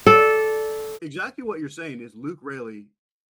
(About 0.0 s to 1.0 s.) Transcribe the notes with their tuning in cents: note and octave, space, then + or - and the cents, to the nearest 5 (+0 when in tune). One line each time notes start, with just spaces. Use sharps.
A4 -10 D5 +0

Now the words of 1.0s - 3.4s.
So exactly what you're saying is Luke Raley